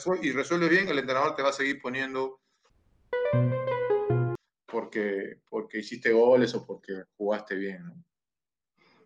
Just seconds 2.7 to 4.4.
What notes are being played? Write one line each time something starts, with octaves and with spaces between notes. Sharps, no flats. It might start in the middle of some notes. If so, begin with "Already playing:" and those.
B4
D5
B2 C5
C5
C5
B4
G#4
B2 F4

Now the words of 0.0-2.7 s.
y resuelves bien, el entrenador te va a seguir poniendo